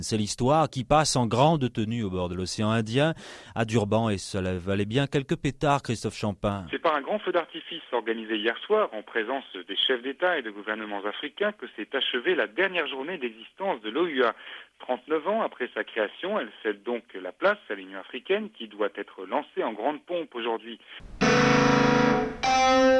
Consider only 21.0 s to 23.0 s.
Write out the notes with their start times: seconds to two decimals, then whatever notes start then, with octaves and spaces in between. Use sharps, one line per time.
21.22 A3 B3
22.44 C5 G5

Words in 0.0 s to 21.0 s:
C'est l'histoire qui passe en grande tenue au bord de l'océan Indien, à Durban, et cela valait bien quelques pétards, Christophe Champin. C'est par un grand feu d'artifice organisé hier soir, en présence des chefs d'État et de gouvernements africains, que s'est achevée la dernière journée d'existence de l'OUA. 39 ans après sa création, elle cède donc la place à l'Union africaine qui doit être lancée en grande pompe aujourd'hui.